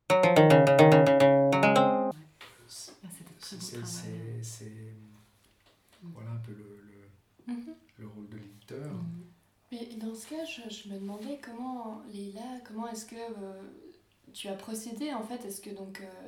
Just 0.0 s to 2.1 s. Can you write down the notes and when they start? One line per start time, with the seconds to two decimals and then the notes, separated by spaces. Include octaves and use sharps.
0.10 F#3
0.23 F3
0.36 D#3
0.50 C#3
0.67 C#3
0.79 D#3
0.92 C#3
1.06 C#3
1.20 C#3
1.52 F#3
1.63 G#3
1.76 C4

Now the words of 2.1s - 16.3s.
c'est- Ah, c'est- c'est- c'est- voilà un peu le, le, Mhm. le rôle de l'éditeur. Mhm. Mais dans ce cas, je, je me demandais comment, Leïla, comment est-ce que euh, tu as procédé en fait Est-ce que donc, euh,